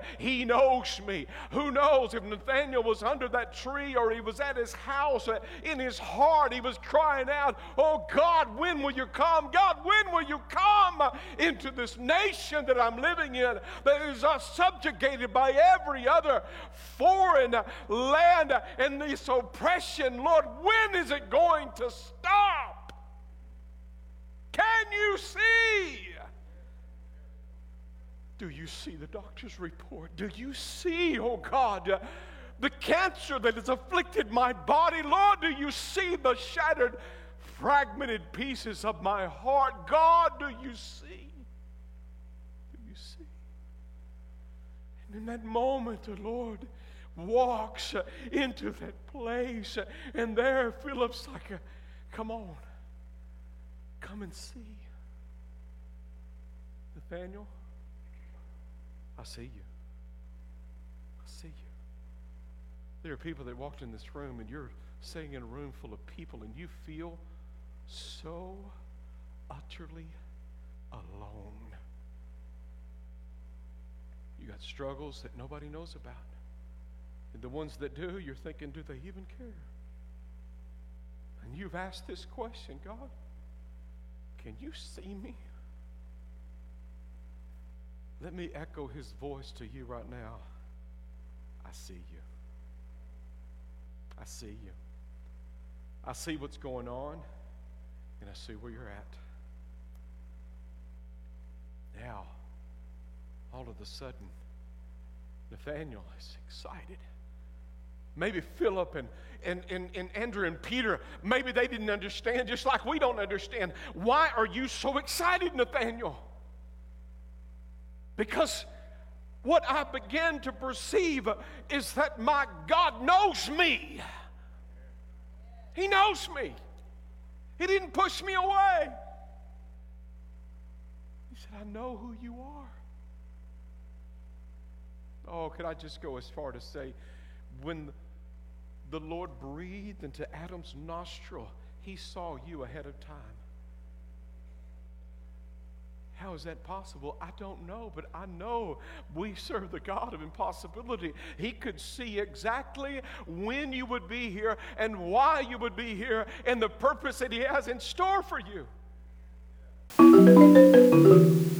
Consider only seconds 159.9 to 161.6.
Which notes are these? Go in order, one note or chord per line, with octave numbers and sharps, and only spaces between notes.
B3 E4
G4
F#3
B4
D4 D5
D4 C5
B3 B4
D3 E4
G4
E3 F#4
E3